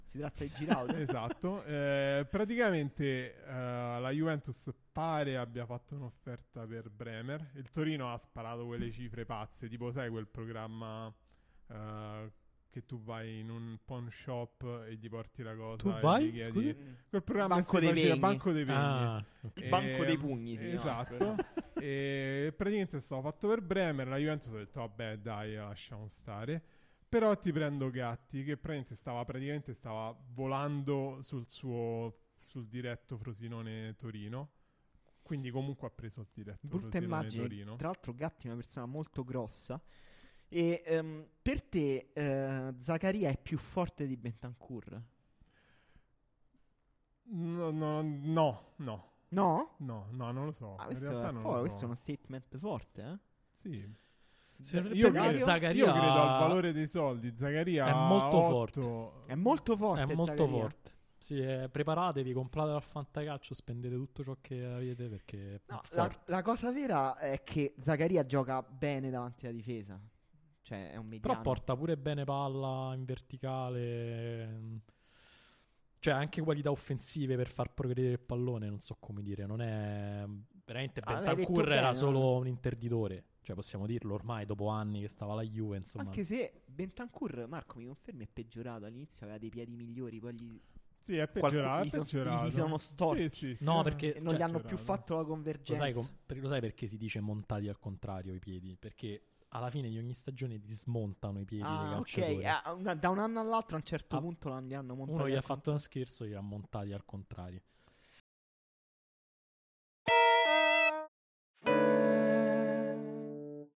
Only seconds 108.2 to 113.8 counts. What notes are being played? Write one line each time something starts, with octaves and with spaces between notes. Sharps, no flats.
A#4 E5
D#4
D3 A3 D#4 B4 C#5